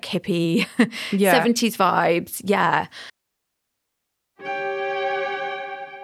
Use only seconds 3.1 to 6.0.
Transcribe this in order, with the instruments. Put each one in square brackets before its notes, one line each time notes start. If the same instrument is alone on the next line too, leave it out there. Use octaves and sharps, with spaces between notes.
[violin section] G4 [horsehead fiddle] C#5 G5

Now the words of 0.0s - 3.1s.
hippie Yeah. 70s vibes yeah